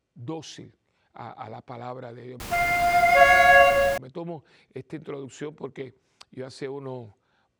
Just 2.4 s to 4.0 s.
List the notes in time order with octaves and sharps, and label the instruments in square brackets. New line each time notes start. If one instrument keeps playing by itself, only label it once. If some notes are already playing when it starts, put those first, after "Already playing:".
[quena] F5
[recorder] C#5